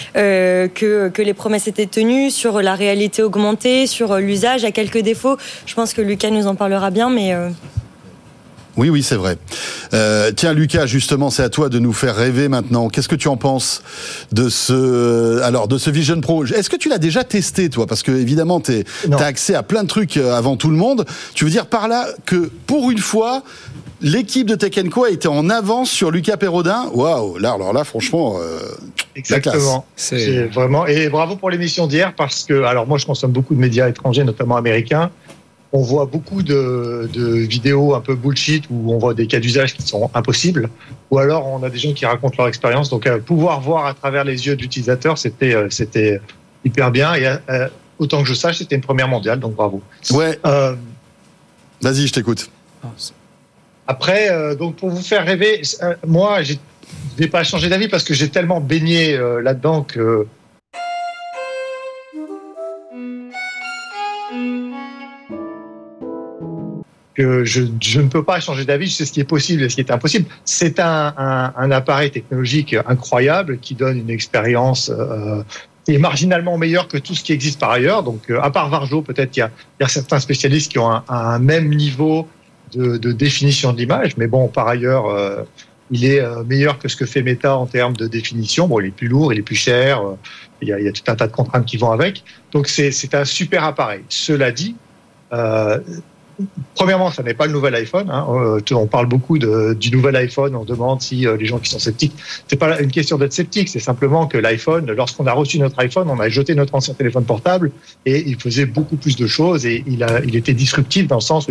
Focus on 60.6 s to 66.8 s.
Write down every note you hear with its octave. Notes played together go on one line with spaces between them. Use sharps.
F5
C5
D#4
G4
E5
B3
F#5
F6
G#4
B3
C#4
A3 D#4 E4 D5
C4 E4 A4 B4
E3 D#4 G#4
D3 G#3 C#4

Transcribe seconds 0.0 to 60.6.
euh, que, que les promesses étaient tenues sur la réalité augmentée, sur l'usage, à quelques défauts. Je pense que Lucas nous en parlera bien, mais... Euh, oui, oui, c'est vrai. Euh, tiens, Lucas, justement, c'est à toi de nous faire rêver maintenant. Qu'est-ce que tu en penses de ce, alors, de ce Vision Pro? Est-ce que tu l'as déjà testé, toi? Parce que évidemment, tu as accès à plein de trucs avant tout le monde. Tu veux dire par là que, pour une fois, L'équipe de Tech Co a été en avance sur Lucas Perrodin. Waouh, là, alors là, franchement, euh, exactement. C'est vraiment et bravo pour l'émission d'hier parce que alors moi je consomme beaucoup de médias étrangers, notamment américains. On voit beaucoup de, de vidéos un peu bullshit où on voit des cas d'usage qui sont impossibles, ou alors on a des gens qui racontent leur expérience. Donc euh, pouvoir voir à travers les yeux d'utilisateurs, c'était euh, c'était hyper bien. Et euh, autant que je sache, c'était une première mondiale, donc bravo. Ouais. Vas-y, je t'écoute. Ah, après, euh, donc pour vous faire rêver, euh, moi, je n'ai pas changé d'avis parce que j'ai tellement baigné euh, là-dedans que,